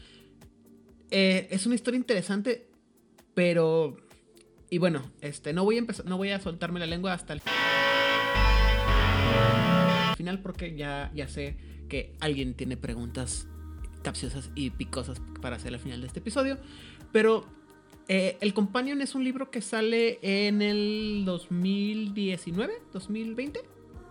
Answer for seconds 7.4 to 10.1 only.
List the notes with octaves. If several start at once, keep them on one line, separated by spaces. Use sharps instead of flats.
A3 C#4 B4 C#5 G5
G1 A3 A5
F#1 C#2 A4 E5
A#2 A4 C#5 E5
F3
A3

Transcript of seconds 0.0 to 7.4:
eh, es una historia interesante. Pero. Y bueno, este, no voy a empezar, no voy a soltarme la lengua hasta el